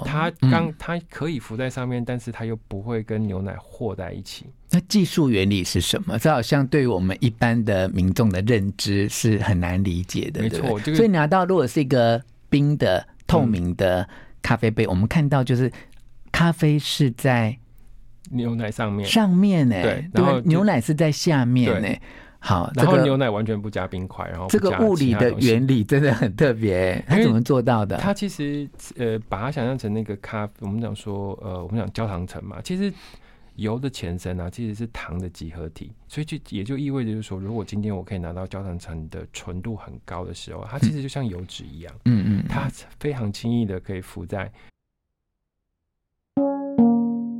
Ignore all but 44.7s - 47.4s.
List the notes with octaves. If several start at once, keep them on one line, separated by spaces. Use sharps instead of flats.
C#4
A#3